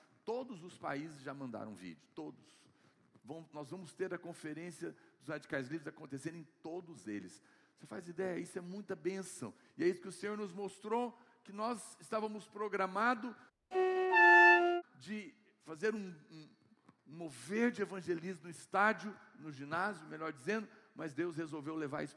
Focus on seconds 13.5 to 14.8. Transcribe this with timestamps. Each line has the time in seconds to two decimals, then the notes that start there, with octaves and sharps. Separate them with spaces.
13.73 F#4
14.13 F4 A5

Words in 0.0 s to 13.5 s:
todos os países já mandaram vídeo, todos. Vão- nós vamos ter a conferência dos radicais livres acontecendo em todos eles. Você faz ideia? Isso é muita bênção. E é isso que o Senhor nos mostrou, que nós estávamos programados